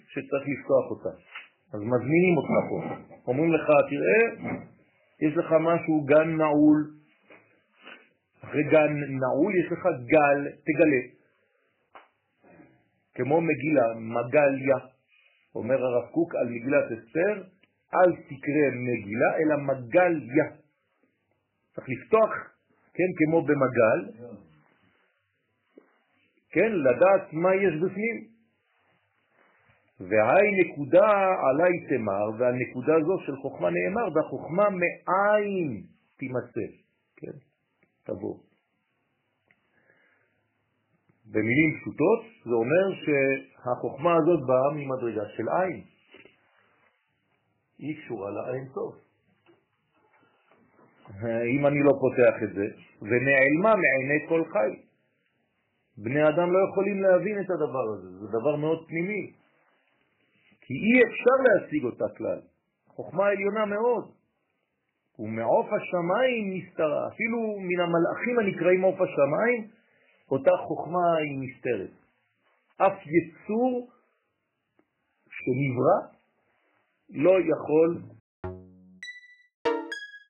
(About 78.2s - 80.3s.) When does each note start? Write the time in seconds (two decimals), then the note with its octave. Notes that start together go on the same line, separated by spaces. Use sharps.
78.44 F#2
79.03 B6
79.65 D4 E4 A4 A#4 A#5
79.92 G#6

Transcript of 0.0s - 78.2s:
שצריך לפתוח אותה. אז מזמינים אותך פה. אומרים לך, תראה, יש לך משהו גן נעול. אחרי גן נעול יש לך גל, תגלה. כמו מגילה, מגליה. אומר הרב קוק על מגילת אסתר, אל תקרא מגילה, אלא מגליה. צריך לפתוח, כן, כמו במגל, כן, לדעת מה יש בפנים. והי נקודה עלי תמר, ועל נקודה זו של חוכמה נאמר, והחוכמה מאין תימצא, כן, תבוא. במילים פשוטות זה אומר שהחוכמה הזאת באה ממדרגה של עין. היא קשורה לאין טוב. אם אני לא פותח את זה, ונעלמה מעיני כל חי. בני אדם לא יכולים להבין את הדבר הזה, זה דבר מאוד פנימי. כי אי אפשר להשיג אותה כלל. חוכמה עליונה מאוד. ומעוף השמיים נסתרה, אפילו מן המלאכים הנקראים עוף השמיים, אותה חוכמה היא נסתרת. אף יצור שנברא לא יכול